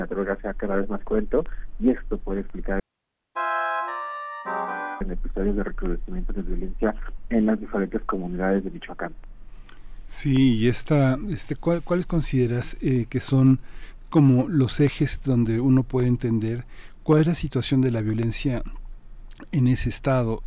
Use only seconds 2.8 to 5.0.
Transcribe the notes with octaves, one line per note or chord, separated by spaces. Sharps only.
F4 C5 E5 G#5
D5 A#5
F#3 G#3 C4 G4
B3 D4 B4 G5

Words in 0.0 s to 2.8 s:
la droga sea cada vez más cuento y esto puede explicar